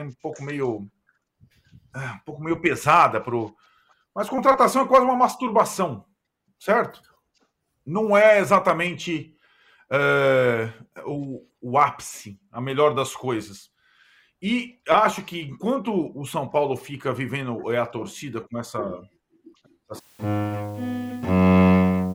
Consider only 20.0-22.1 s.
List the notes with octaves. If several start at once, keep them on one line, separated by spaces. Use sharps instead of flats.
G#2
B3
F#2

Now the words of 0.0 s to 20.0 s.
um pouco meio, ah, um pouco meio pesada para mas contratação é quase uma masturbação, certo? Não é exatamente é, o, o ápice, a melhor das coisas. E acho que enquanto o São Paulo fica vivendo é, a torcida com essa, essa